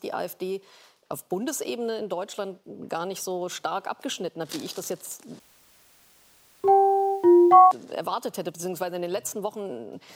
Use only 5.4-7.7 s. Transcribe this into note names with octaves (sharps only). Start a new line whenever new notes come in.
G4 G5
F4
F#5 C#6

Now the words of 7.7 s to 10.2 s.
erwartet hätte. Beziehungsweise in den letzten Wochen